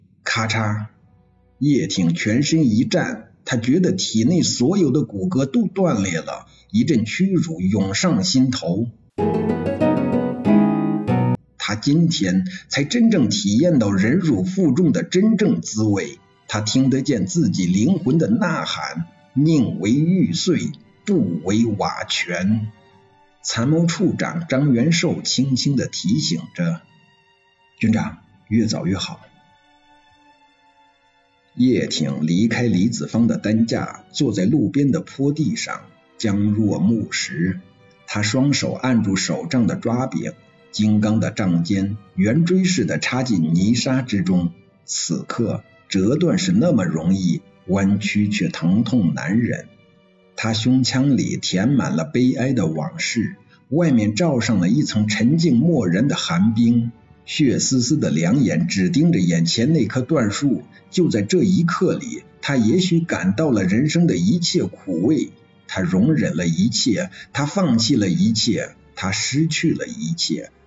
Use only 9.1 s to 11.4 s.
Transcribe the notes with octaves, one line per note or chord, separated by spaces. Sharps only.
F#2 E3 A3 G#4
A3 A4
B3 B4
C#4 C#5
C#3 F#3 B3 D#4 D#5
C#4 C#5
B3 B4
D#3 G#3 C#4 E4
B2 F#3 B3